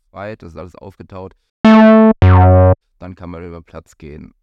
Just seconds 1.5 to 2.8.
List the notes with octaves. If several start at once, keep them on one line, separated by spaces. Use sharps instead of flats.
A3
F#2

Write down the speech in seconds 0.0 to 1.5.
frei, das ist alles aufgetaut,